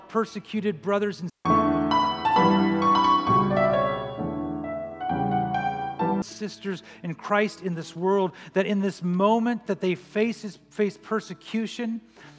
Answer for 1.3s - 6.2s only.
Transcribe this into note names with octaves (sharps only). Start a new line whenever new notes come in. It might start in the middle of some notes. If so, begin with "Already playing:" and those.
E2 D3 A3 C#6
B5
A5
G2 E3 G3 B3 B5
C#6
B5
C#6
C#2 B2 G3 C#6
D5
E5
D5
C#5
E2 D3 A3
E5
F#5
E2 C#3 G3 G5
F#5
G5
E3 G3 B3 A5